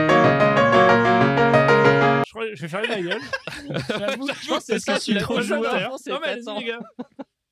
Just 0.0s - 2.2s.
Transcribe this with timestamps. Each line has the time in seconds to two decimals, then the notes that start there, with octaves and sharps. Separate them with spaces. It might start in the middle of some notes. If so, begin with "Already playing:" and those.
Already playing: D#3 D#5
0.08 F#3 A#3 C#5
0.24 C#3 D#5
0.40 G#3 D#5
0.56 A#2 C#5
0.72 F#3 A#3 C#5
0.89 A#2 A#4
1.05 F#3 A#3
1.21 C#3
1.36 A#3 A#4
1.54 C#3 D#5
1.68 G#3 A#4
1.84 C#3 A#4
2.01 A#3 G#4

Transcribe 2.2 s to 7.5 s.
Je, crois- je vais faire ma gueule. J'avoue, Je pense que c'est ça, tu trop joueur. Non, mais les gars.